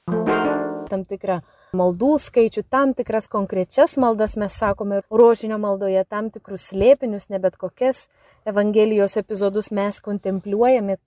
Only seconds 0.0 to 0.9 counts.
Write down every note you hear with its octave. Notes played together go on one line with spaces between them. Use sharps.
F3 A3
A3 D#4 F#4 G#4 A#4 C5
D4